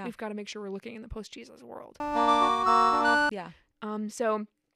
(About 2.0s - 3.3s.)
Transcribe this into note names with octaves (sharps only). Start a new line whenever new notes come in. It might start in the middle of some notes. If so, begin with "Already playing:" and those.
Already playing: D4
A#3
D6
F#4
A#3 E6
D4
F#6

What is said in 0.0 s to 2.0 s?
we've got to make sure we're looking in the post Jesus world.